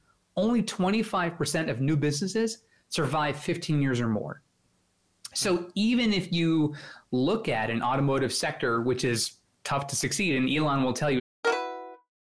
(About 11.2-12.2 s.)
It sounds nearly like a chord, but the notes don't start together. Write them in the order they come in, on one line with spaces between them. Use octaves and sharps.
A#4 F#4 E4 B4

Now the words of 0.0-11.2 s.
Only 25% of new businesses survive 15 years or more. So even if you look at an automotive sector, which is tough to succeed, and Elon will tell you